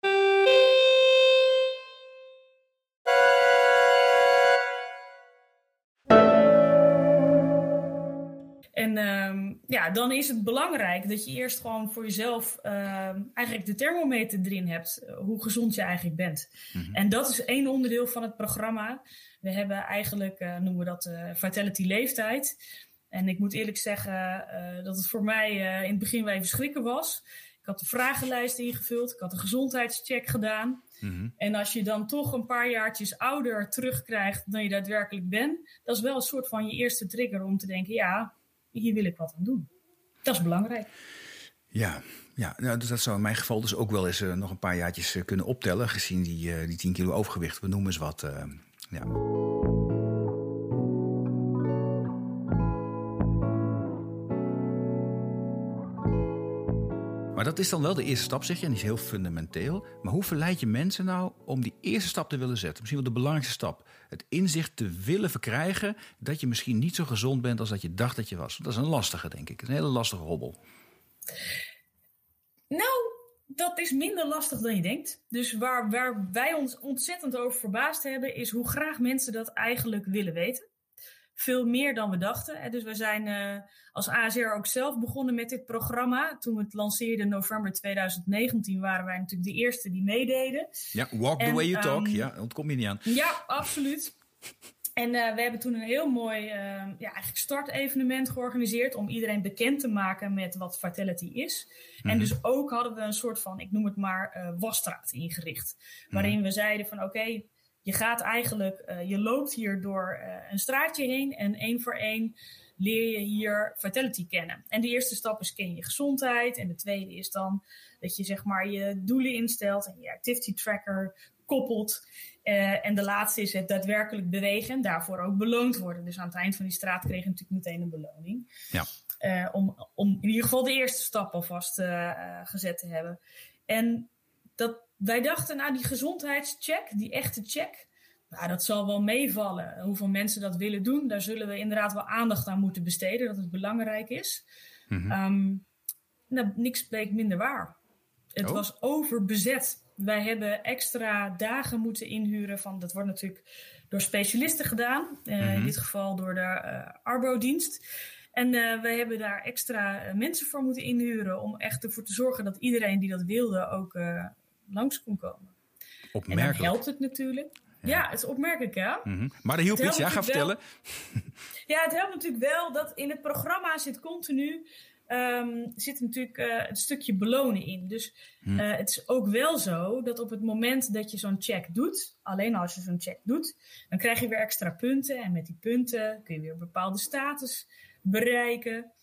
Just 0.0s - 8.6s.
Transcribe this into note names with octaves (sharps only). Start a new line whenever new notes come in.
G4
C5
B4 C#5 F5 F#5 F#6
E3 A3 C#4 D5 E5